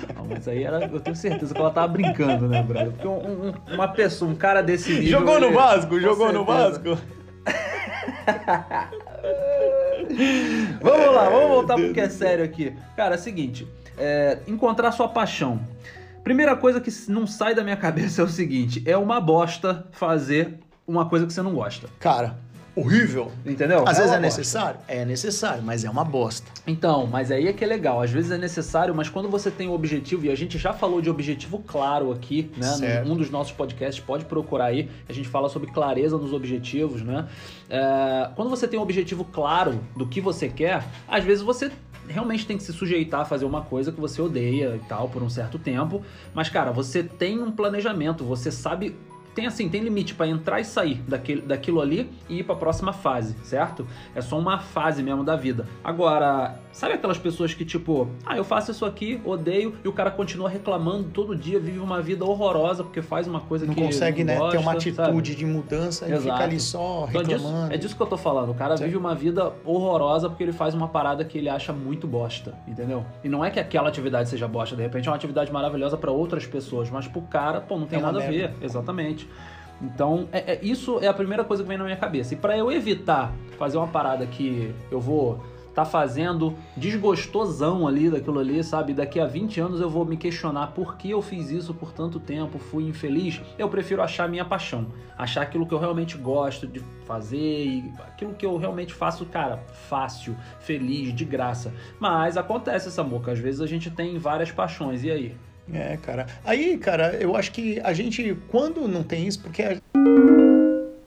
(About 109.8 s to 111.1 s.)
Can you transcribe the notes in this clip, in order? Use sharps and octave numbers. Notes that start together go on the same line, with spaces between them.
C#4
A#4
C4
D#4
C5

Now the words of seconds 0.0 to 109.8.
Não, mas aí era, eu tenho certeza que ela tava brincando, né, brother? Porque um- um- uma pessoa, um cara desse nível. jogou no ele- Vasco, jogou no certeza. Vasco. Vamos lá, vamos voltar pro que é sério aqui. Cara, é o seguinte: é, encontrar sua paixão. Primeira coisa que não sai da minha cabeça é o seguinte: é uma bosta fazer uma coisa que você não gosta. Cara, horrível. Entendeu? Às vezes uma é bosta. necessário? É necessário, mas é uma bosta. Então, mas aí é que é legal. Às vezes é necessário, mas quando você tem um objetivo, e a gente já falou de objetivo claro aqui, né? Certo. Num dos nossos podcasts, pode procurar aí. A gente fala sobre clareza nos objetivos, né? É, quando você tem um objetivo claro do que você quer, às vezes você realmente tem que se sujeitar a fazer uma coisa que você odeia e tal por um certo tempo. Mas, cara, você tem um planejamento, você sabe. Tem assim, tem limite pra entrar e sair daquele, daquilo ali e ir pra próxima fase, certo? É só uma fase mesmo da vida. Agora, sabe aquelas pessoas que tipo, ah, eu faço isso aqui, odeio, e o cara continua reclamando todo dia, vive uma vida horrorosa porque faz uma coisa Não que consegue, não né, gosta, ter uma sabe? atitude de mudança e Exato. fica ali só Então, disso- reclamando. é disso que eu tô falando. O cara Sim. vive uma vida horrorosa porque ele faz uma parada que ele acha muito bosta, entendeu? E não é que aquela atividade seja bosta, de repente é uma atividade maravilhosa pra outras pessoas, mas pro cara, pô, não tem É nada a ver. merda. Exatamente. Então, é- é- isso é a primeira coisa que vem na minha cabeça. E pra eu evitar fazer uma parada que eu vou tá fazendo desgostosão ali daquilo ali, sabe? Daqui a 20 anos eu vou me questionar por que eu fiz isso por tanto tempo, fui infeliz. Eu prefiro achar minha paixão, achar aquilo que eu realmente gosto de fazer e aquilo que eu realmente faço, cara, fácil, feliz, de graça. Mas acontece essa moca, às vezes a gente tem várias paixões, e aí? É, cara. Aí, cara, eu acho que a gente, quando não tem isso, porque a,